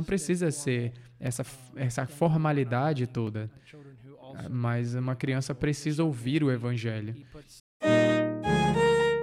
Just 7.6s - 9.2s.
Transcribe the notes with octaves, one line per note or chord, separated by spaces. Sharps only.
A#2 G3 D#4 D#5
D2 D3 F3 G#3 G#4 G#5
A#4 A#5